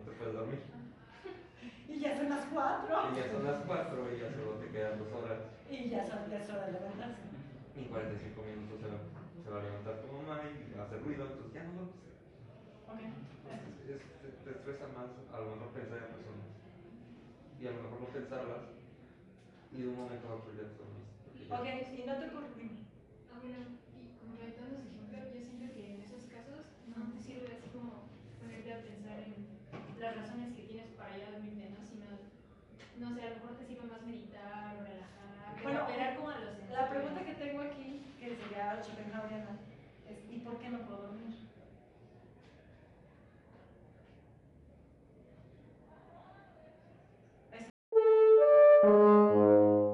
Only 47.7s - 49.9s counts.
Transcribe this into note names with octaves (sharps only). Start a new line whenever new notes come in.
A4
D5
G#3
G#2